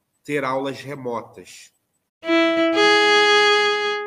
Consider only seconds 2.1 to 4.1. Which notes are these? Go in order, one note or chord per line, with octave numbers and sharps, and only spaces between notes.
E4
G#4